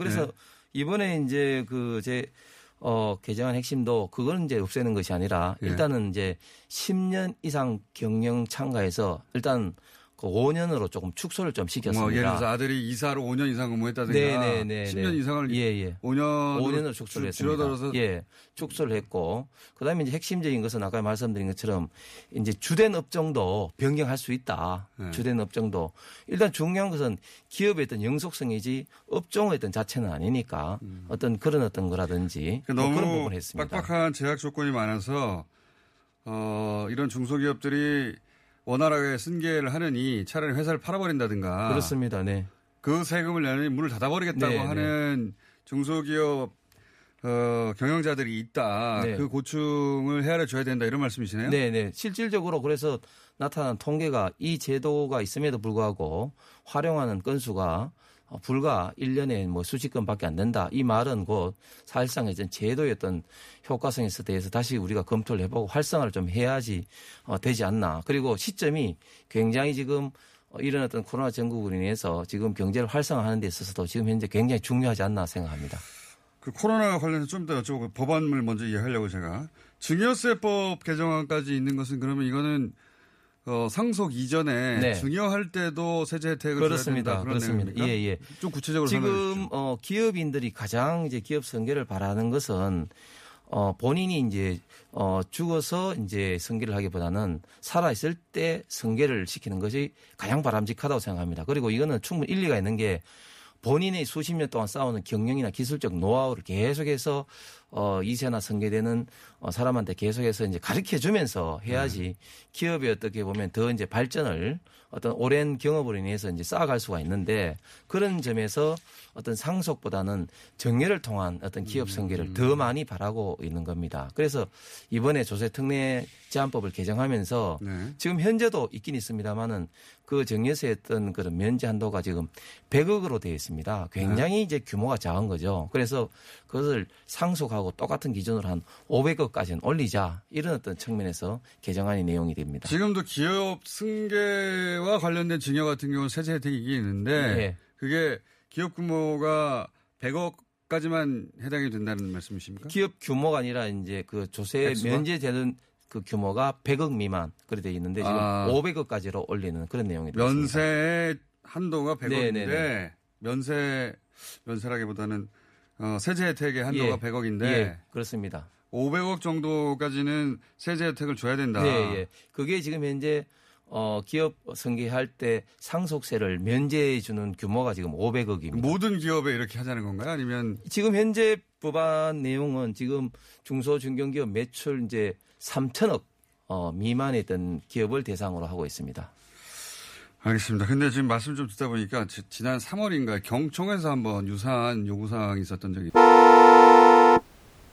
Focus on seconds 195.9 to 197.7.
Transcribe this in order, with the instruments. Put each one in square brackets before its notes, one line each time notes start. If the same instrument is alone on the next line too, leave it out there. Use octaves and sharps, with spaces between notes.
[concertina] B3 F4 A4 A#4